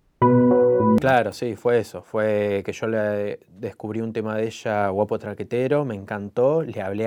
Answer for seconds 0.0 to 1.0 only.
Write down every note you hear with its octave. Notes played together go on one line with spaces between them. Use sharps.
B2 B4
F#3
A2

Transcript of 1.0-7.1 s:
Claro, sí, fue eso. Fue que yo le descubrí un tema de ella, Guapo Traquetero, me encantó, le hablé